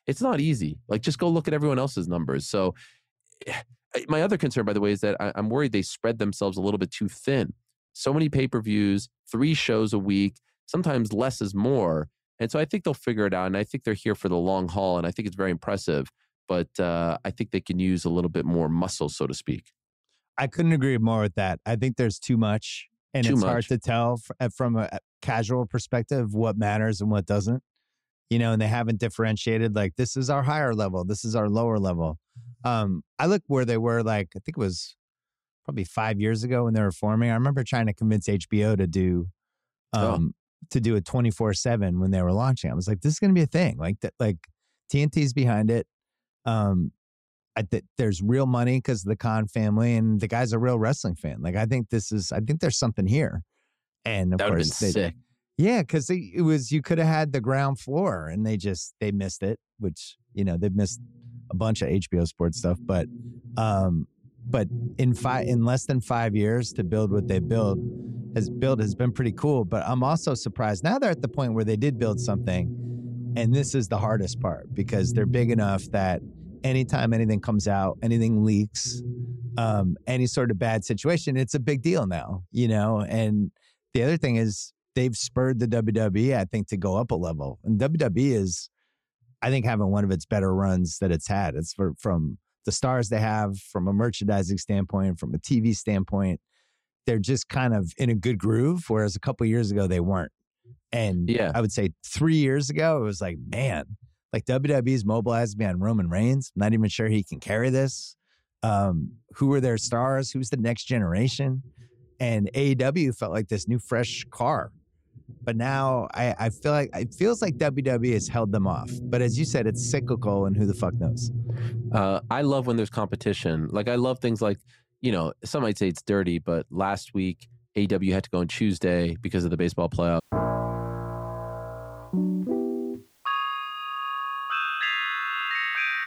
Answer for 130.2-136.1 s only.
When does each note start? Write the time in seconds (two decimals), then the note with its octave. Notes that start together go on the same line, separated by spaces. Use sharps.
130.32 A#1 A#2
132.13 F#3 D4
132.47 B3 E4 G4
133.25 C#6 D#6 G#6 F7
134.50 D#6 E6 F#6 G6 D#7 E7
134.80 D#6 G#6 A6 B6 C7 F7
135.51 A#6 C#7
135.75 D#6 G6 G#6 D7 D#7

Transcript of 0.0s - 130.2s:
It's not easy. Like just go look at everyone else's numbers. So eh, my other concern by the way is that i'm worried they spread themselves a little bit too thin. So many pay-per-views three shows a week sometimes less is more and so I think they'll figure it out. And I think they're here for the long haul. And I think it's very impressive. But uh, I think they can use a little bit more muscle, so to speak. I couldn't agree more with that. I think there's too much. And too it's much. hard to tell uh, from a casual perspective what matters and what doesn't. You know, and they haven't differentiated like this is our higher level, this is our lower level. Um, I look where they were like, I think it was probably five years ago when they were forming. I remember trying to convince HBO to do oh. To do it 24 7 when they were launching. I was like, this is going to be a thing. Like that, like TNT's behind it. Um, I th- there's real money because of the Khan family, and the guy's a real wrestling fan. Like, I think this is, I think there's something here. And of that course, they, sick. Yeah, because it was you could have had the ground floor, and they just they missed it. Which you know they've missed a bunch of HBO sports stuff, but um, but in five in less than five years to build what they built has built has been pretty cool. But I'm also surprised now they're at the point where they did build something, and this is the hardest part because they're big enough that anytime anything comes out, anything leaks, um, any sort of bad situation, it's a big deal now, you know. And the other thing is they've spurred the WWE, I think, to go up a level. And WWE is, I think, having one of its better runs that it's had. It's for, from the stars they have from a merchandising standpoint, from a TV standpoint, they're just kind of in a good groove. Whereas a couple years ago, they weren't. And yeah. I would say three years ago, it was like, man, like WWE's mobilized me on Roman Reigns. I'm not even sure he can carry this. Um, who are their stars? Who's the next generation? And AEW felt like this new, fresh car. But now I, I feel like it feels like WWE has held them off. But as you said, it's cyclical, and who the fuck knows? Uh, I love when there's competition. Like I love things like you know some might say it's dirty, but last week AEW had to go on Tuesday because of the baseball playoffs.